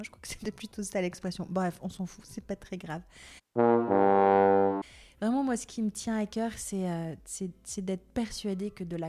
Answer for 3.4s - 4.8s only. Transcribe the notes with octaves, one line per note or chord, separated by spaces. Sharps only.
A#2
G2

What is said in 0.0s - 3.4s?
Hein. Je crois que c'était plutôt ça l'expression. Bref, on s'en fout, c'est pas très grave.